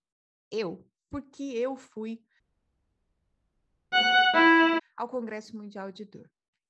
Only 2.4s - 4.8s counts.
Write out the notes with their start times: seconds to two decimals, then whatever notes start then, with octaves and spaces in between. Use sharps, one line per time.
3.93 F#5
4.34 E4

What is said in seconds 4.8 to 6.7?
ao Congresso Mundial de Dor.